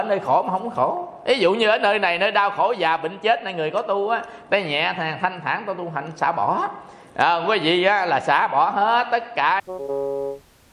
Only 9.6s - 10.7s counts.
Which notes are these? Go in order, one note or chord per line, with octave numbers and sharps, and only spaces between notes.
F#3
C#3
C#3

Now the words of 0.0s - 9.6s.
nơi khổ mà không khổ. Ví dụ như ở nơi này nơi đau khổ già bệnh chết này người có tu á đây nhẹ thanh thản tôi tu hành xả bỏ à, quý vị á, là xả bỏ hết tất cả